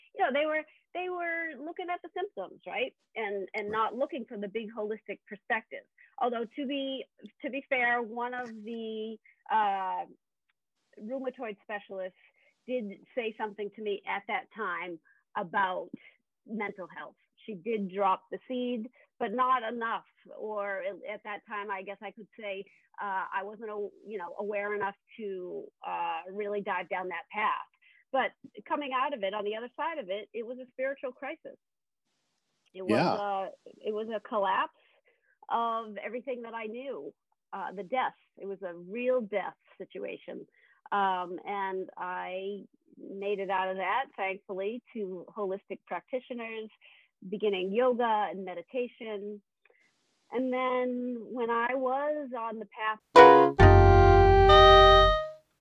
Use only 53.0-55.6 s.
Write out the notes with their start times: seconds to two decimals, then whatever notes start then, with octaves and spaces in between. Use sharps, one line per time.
53.16 C#3 F4 F#4 A#4 B4
53.60 F#1 E2 D#4 F4 G4 A4
54.49 D#5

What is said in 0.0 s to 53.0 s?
You know, they were they were looking at the symptoms, right, and and not looking from the big holistic perspective. Although to be to be fair, one of the uh, rheumatoid specialists did say something to me at that time about mental health. She did drop the seed, but not enough. Or at that time, I guess I could say uh, I wasn't, you know, aware enough to uh, really dive down that path. But coming out of it, on the other side of it, it was a spiritual crisis. It was yeah. a, it was a collapse of everything that I knew. Uh, the death. It was a real death situation, um, and I made it out of that, thankfully, to holistic practitioners, beginning yoga and meditation, and then when I was on the path